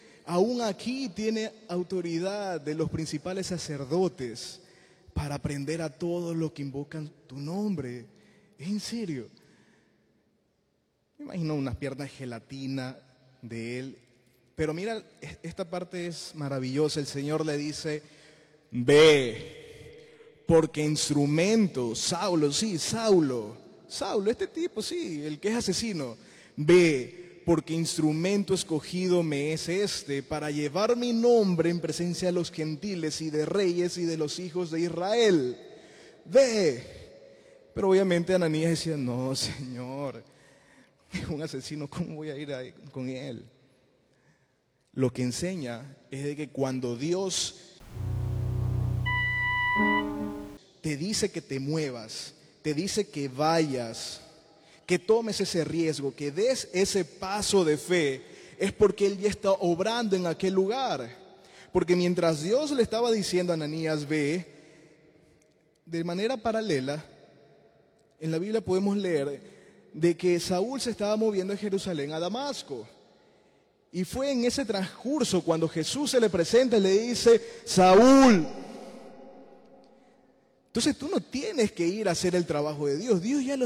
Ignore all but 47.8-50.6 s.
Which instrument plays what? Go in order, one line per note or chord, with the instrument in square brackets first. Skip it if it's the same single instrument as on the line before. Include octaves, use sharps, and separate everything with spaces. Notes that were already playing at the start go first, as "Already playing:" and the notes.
[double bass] B1 F#2
[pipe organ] B5
[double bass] G#3 D4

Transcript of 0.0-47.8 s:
Aún aquí tiene autoridad de los principales sacerdotes para aprender a todos los que invocan tu nombre. ¿En serio? Me imagino unas piernas gelatina, de él. Pero mira, esta parte es maravillosa. El Señor le dice, ve, porque instrumento, Saulo, sí, Saulo, Saulo, este tipo, sí, el que es asesino, ve, porque instrumento escogido me es este para llevar mi nombre en presencia de los gentiles y de reyes y de los hijos de Israel. Ve, Pero obviamente Ananías decía, no, Señor, un asesino, ¿cómo voy a ir con él? Lo que enseña es de que cuando Dios